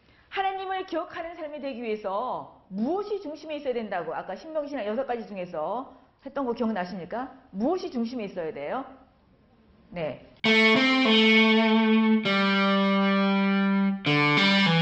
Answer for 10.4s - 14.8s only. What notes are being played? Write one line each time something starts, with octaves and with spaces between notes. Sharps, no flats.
A3
C4
A3
G3
D3
G3
E3